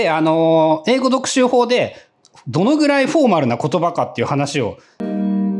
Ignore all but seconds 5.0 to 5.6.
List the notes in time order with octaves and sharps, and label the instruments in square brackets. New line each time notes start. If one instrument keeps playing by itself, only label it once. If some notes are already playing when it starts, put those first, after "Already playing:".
Already playing: [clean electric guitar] G3 A#3 D#4